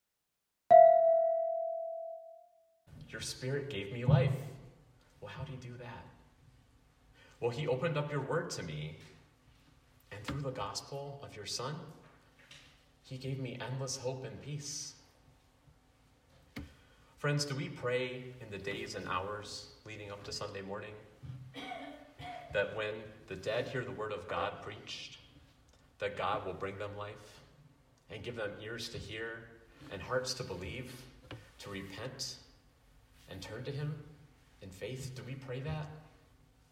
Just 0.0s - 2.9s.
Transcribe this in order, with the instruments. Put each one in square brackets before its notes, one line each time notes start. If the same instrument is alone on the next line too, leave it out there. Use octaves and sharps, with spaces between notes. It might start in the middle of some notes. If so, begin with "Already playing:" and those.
[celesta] E5 F5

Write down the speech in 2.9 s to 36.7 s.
your spirit gave me life. Well, how do you do that? Well, he opened up your word to me, and through the gospel of your son, he gave me endless hope and peace. Friends, do we pray in the days and hours leading up to Sunday morning that when the dead hear the word of God preached, that God will bring them life and give them ears to hear and hearts to believe, to repent and turn to Him in faith? Do we pray that?